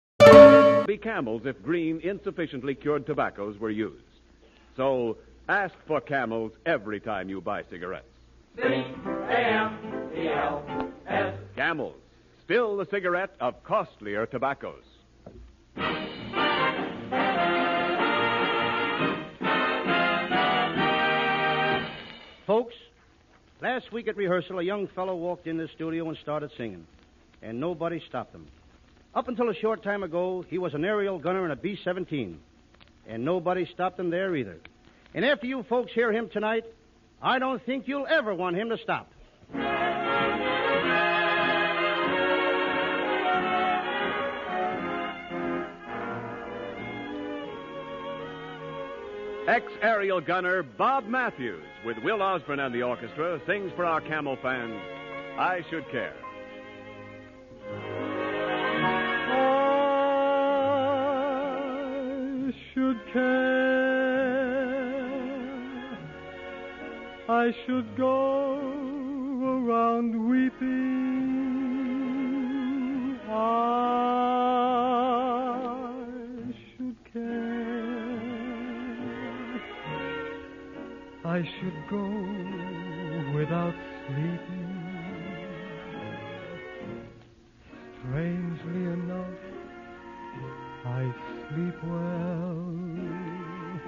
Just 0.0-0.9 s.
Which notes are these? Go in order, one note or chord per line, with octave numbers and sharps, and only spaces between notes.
D5
A4
C#4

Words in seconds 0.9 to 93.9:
be camels if green, insufficiently cured tobaccos were used. So ask for camels every time you buy cigarettes. Camels, still the cigarette of costlier tobaccos. Folks, last week at rehearsal, a young fellow walked in the studio and started singing, and nobody stopped him. Up until a short time ago, he was an aerial gunner in a B 17, and nobody stopped him there either. And after you folks hear him tonight, I don't think you'll ever want him to stop. Ex aerial gunner Bob Matthews, with Will Osborne and the orchestra, sings for our camel fans I Should Care. I should care. I should go around weeping. I I should go without sleeping. Strangely enough, I sleep well,